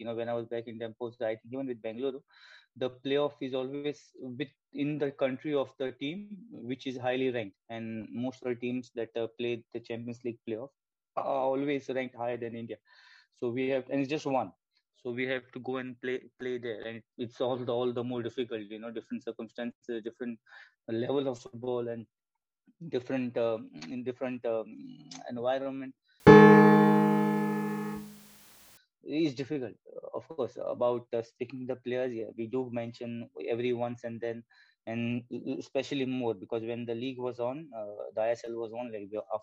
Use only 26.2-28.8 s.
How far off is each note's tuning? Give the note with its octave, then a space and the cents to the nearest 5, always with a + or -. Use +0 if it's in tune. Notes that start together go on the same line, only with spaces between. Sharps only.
D#3 +5 G#3 +0 A4 -45